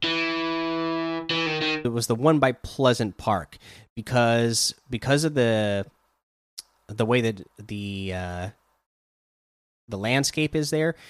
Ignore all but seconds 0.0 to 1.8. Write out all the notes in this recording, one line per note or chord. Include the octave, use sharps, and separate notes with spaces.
E3
E3
D#3
D#3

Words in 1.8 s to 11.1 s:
It was the one by Pleasant Park because because of the the way that the uh, the landscape is there.